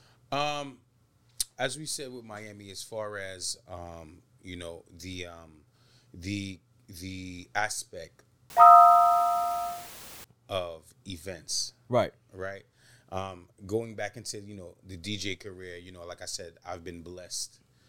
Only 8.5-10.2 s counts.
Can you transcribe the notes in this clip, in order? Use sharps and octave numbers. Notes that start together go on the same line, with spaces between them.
F5 A#5 D#6 E6